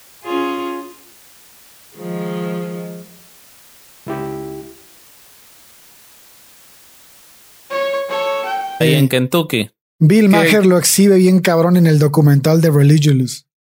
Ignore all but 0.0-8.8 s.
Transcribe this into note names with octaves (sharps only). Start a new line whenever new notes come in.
C#4 F4 G#4
D#3 F3 G#3
C#2 E4 G4
C#5
A4 C#5
G5